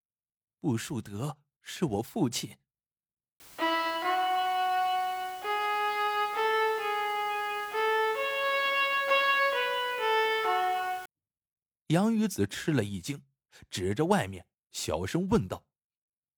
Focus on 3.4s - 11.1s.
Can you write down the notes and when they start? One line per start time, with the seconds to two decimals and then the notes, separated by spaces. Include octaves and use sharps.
3.59 E4
4.05 F#4
5.43 G#4
6.34 A4
6.81 G#4
7.72 A4
8.17 C#5
9.09 C#5
9.54 B4
10.00 A4
10.46 F#4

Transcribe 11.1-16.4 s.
杨雨子吃了一惊，指着外面，小声问道